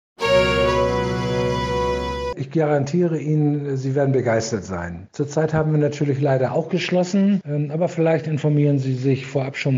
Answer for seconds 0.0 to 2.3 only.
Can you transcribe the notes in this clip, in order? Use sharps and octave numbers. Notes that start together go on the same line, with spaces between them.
C#2 B2 F#3 A#4 C#5
B4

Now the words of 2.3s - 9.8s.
Ich garantiere Ihnen, Sie werden begeistert sein. Zurzeit haben wir natürlich leider auch geschlossen, ähm, aber vielleicht informieren Sie sich vorab schon